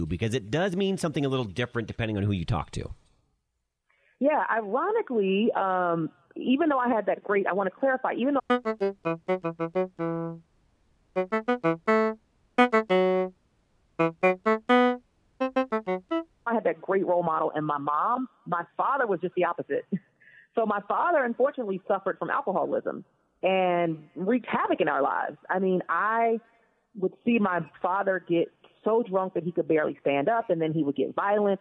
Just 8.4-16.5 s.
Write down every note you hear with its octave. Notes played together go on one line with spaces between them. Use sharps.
B3
A3
G3
E3
F#3
E3
E3
F#3
E3
F#3
A3
B3
E3
A3
B3
A3
F#3
E3
F#3
A3
B3
C4
C4
A3
F#3
E4